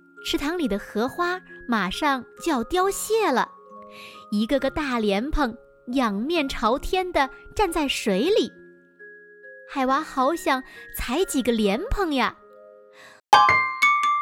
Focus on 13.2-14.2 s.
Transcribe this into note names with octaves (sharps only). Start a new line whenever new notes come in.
G#5 C6 D6 G6
C7
D6 C#7
D6